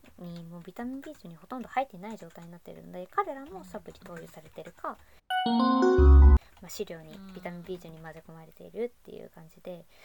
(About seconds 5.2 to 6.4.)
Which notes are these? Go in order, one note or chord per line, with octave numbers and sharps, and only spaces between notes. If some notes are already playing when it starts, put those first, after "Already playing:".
F#5
A#3
C4
F#4
C#2
A1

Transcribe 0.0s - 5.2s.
にもうビタミン B12 ほとんど入ってない状態になってるので彼らもサプリ投与されてるか、